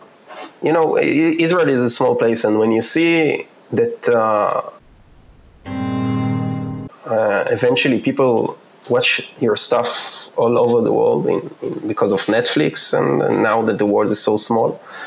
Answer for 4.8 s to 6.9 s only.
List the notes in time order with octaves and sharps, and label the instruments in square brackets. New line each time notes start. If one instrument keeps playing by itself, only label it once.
[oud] G2 [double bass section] A#2 D#3 G#3 [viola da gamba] C4